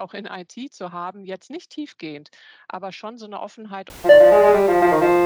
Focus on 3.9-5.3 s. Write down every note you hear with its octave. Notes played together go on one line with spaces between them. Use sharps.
F3
D#3 D5
F3
G#3
G#3
G3
F3
F3
D#3
F3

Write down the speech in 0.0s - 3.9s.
auch in IT zu haben, jetzt nicht tiefgehend, aber schon so eine Offenheit